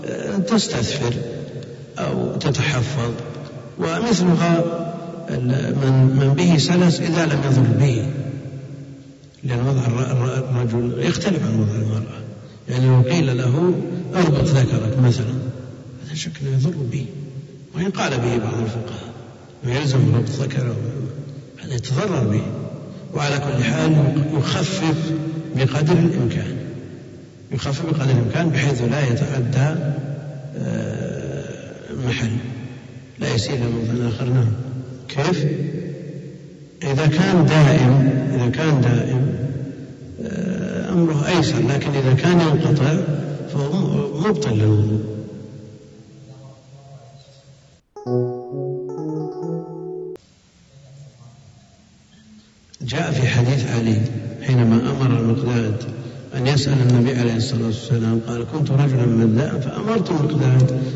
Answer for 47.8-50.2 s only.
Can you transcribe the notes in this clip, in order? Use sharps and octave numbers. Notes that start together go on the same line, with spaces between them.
G#4
B2 F#4
C#3
A4
D#3 G#4
A4
G#4
F#4
F#4
E3 A4